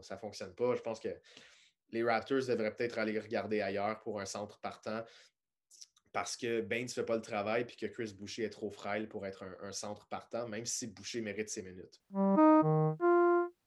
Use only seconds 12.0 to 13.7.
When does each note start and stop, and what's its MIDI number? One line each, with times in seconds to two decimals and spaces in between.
12.13 12.34 55
12.37 12.61 63
12.63 12.89 51
13.02 13.42 65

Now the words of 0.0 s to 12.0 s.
Ça fonctionne pas. Je pense que les Raptors devraient peut-être aller regarder ailleurs pour un centre partant parce que Baines ne fait pas le travail puis que Chris Boucher est trop frêle pour être un, centre partant, même si Boucher mérite ses minutes.